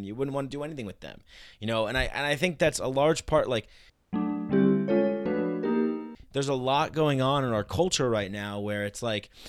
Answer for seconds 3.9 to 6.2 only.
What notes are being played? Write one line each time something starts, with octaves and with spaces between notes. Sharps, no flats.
F#3 A3 D4
D3 G3 C4 E4 G4
G#3 C#4 F4 A4 C#5
F3 A3 D4 F#4 B4
A#3 D#4 G4 A#4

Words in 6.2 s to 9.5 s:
there's a lot going on in our culture right now where it's like